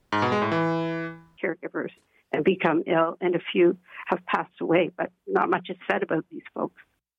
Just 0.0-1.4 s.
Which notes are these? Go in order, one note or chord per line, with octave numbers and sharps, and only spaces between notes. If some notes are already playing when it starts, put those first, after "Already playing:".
G#2
B2
G#3
A2
E3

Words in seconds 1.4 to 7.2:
caregivers and become ill, and a few have passed away, but not much is said about these folks.